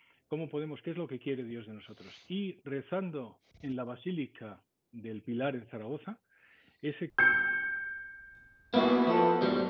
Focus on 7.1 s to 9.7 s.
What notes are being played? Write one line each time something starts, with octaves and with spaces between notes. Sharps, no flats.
G6 C#7
A#3 B3 E4 F#4
F3 A4
G#2 F#3 G3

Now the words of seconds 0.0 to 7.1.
cómo podemos, qué es lo que quiere Dios de nosotros. Y rezando en la Basílica del Pilar en Zaragoza, ese